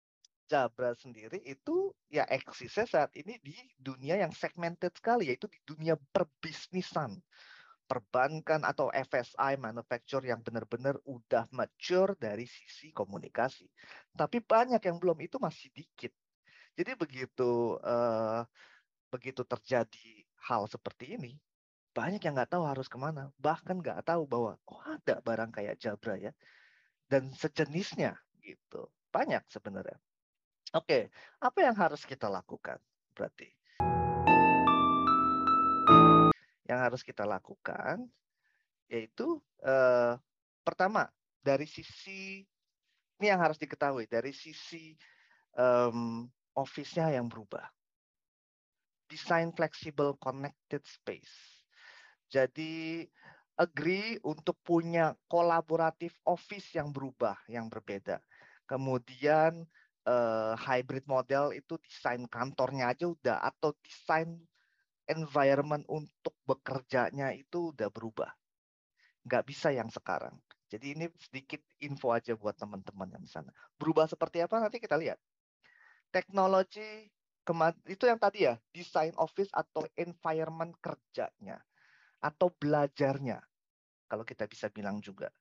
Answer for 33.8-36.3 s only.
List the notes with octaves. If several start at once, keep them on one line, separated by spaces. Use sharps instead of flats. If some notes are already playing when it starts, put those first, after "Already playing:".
Already playing: F1 E2 B2 G#5
C3 F3 A#3 D#4 A5
D6
E6
E6
A1 A2 E3 A3 D4 D#6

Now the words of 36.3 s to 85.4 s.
yang harus kita lakukan yaitu eh, pertama dari sisi ini yang harus diketahui dari sisi um, office-nya yang berubah. Design flexible connected space. Jadi agree untuk punya kolaboratif office yang berubah, yang berbeda. Kemudian uh, hybrid model itu desain kantornya aja udah atau desain environment untuk bekerjanya itu udah berubah. Nggak bisa yang sekarang. Jadi ini sedikit info aja buat teman-teman yang di sana. Berubah seperti apa nanti kita lihat. Teknologi itu yang tadi ya, desain office atau environment kerjanya atau belajarnya. Kalau kita bisa bilang juga.